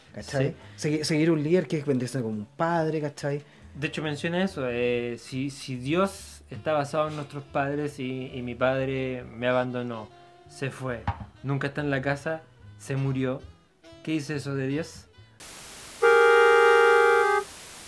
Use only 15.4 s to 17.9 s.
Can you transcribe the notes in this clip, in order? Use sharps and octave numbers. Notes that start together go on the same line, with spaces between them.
G4 G#4 A#4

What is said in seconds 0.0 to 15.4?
¿cachai? Sí. Segui- seguir un líder que es venderse como un padre, ¿cachai? De hecho menciona eso, eh, si, si Dios está basado en nuestros padres y, y mi padre me abandonó, se fue, nunca está en la casa, se murió, ¿qué dice eso de Dios?